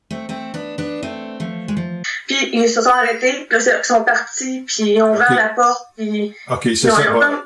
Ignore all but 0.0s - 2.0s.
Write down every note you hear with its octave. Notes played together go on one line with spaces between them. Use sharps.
A3 C4
A3 C4
B3 D4
B3 D4
A3 C4
F3 A3
G#3
F3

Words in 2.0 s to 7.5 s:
puis ils se sont arrêtés, puis là, ils sont partis, puis ils ont ouvert la porte, puis... OK, c'est ça. On va-